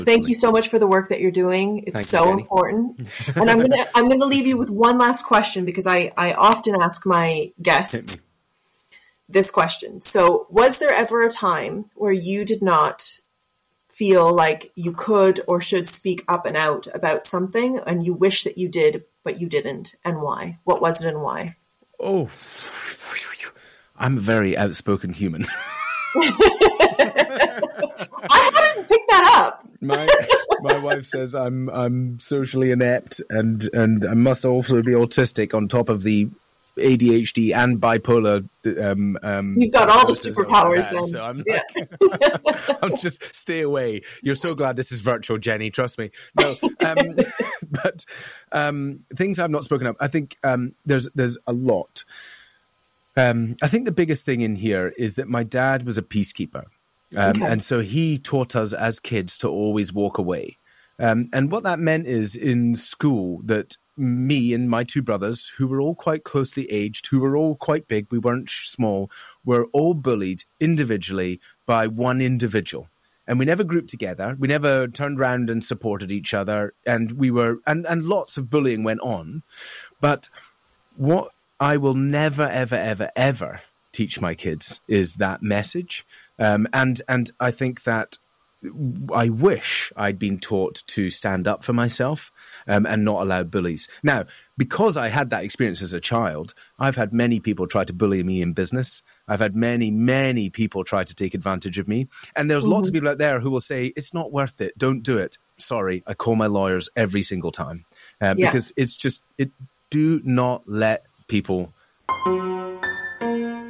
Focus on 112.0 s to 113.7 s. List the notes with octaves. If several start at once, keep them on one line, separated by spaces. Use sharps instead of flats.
C6
F#3
A6
A#3